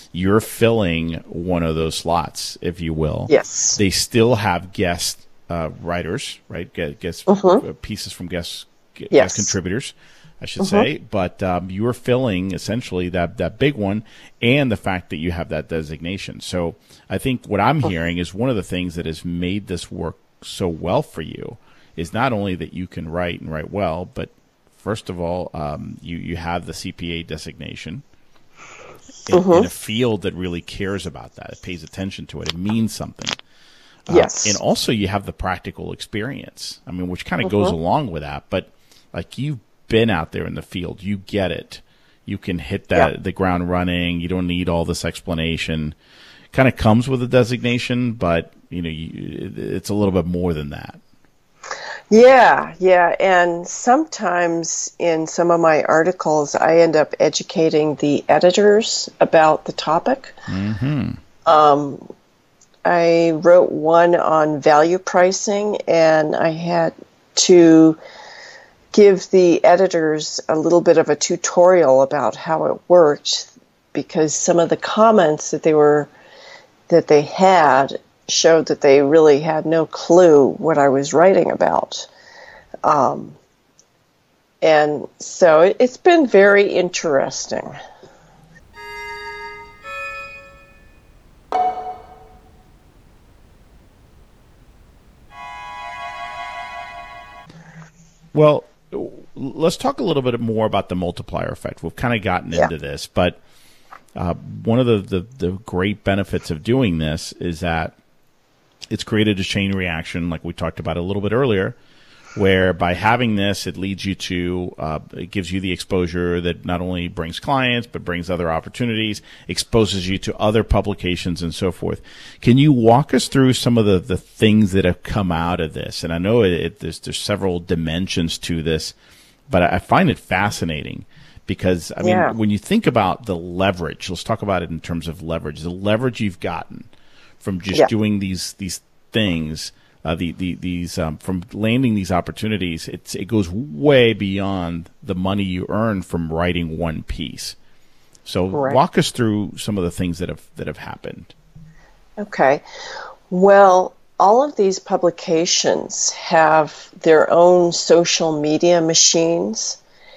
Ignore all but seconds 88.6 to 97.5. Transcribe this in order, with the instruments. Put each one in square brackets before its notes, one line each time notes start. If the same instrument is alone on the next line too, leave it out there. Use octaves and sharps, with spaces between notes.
[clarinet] G#4 [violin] A#5
[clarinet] A4 [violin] C#5 D#7
[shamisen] A3 F#5
[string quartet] D#5 F5 F#5 G#5 B5 C#6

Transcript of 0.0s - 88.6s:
you're filling one of those slots, if you will. Yes. They still have guest uh, writers, right? Guest uh-huh. pieces from guest, yes. contributors, I should uh-huh. say. But um, you're filling essentially that that big one, and the fact that you have that designation. So I think what I'm uh-huh. hearing is one of the things that has made this work so well for you is not only that you can write and write well, but first of all, um, you you have the CPA designation. In, in, a field that really cares about that, it pays attention to it, it means something. Uh, yes, and also you have the practical experience. I mean, which kind of goes along with that. But like you've been out there in the field, you get it. You can hit that yeah. the ground running. You don't need all this explanation. Kind of comes with a designation, but you know, you, it's a little bit more than that. Yeah, yeah. And sometimes in some of my articles, I end up educating the editors about the topic. Mm-hmm. Um, I wrote one on value pricing, and I had to give the editors a little bit of a tutorial about how it worked because some of the comments that they were that they had showed that they really had no clue what I was writing about. Um, and so it, it's been very interesting.